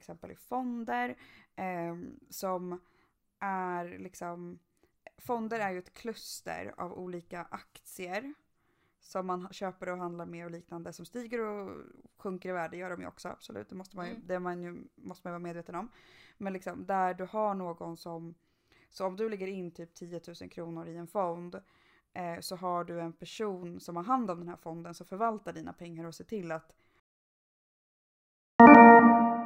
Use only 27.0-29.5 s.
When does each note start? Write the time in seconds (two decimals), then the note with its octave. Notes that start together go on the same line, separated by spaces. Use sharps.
28.60 A#3
28.67 D4
28.75 A#3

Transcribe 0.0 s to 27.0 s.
exempel i fonder ehm, som är liksom, fonder är ju ett kluster av olika aktier som man köper och handlar med och liknande som stiger och sjunker i värde gör de ju också absolut. Det måste man ju, Mm. det man ju, måste man vara medveten om. Men liksom där du har någon som, så om du lägger in typ 10 000 kronor i en fond eh, så har du en person som har hand om den här fonden som förvaltar dina pengar och ser till att